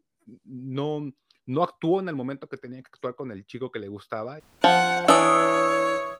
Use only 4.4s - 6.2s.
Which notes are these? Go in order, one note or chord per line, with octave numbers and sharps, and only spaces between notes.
F3 F#5
E3 D4 C#5 D#6 E6